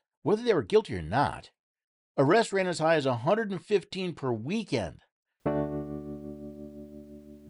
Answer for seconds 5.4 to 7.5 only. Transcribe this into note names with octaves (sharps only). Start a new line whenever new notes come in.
D2 A3 D4 F#4 D5